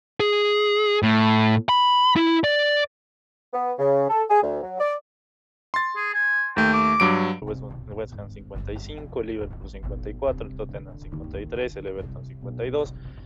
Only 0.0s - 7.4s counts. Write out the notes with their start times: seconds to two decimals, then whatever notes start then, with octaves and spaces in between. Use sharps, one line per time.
0.20 G#4
1.03 A2
1.69 B5
2.16 E4
2.44 D5
3.53 B3
3.79 C#3
4.09 A4
4.30 G#4
4.42 D2
4.63 F#3
4.80 D5
5.74 C6 A6
5.96 G#4
6.14 G#5
6.56 D#2 A3 G5
6.73 D6
7.00 G2 F#3 D7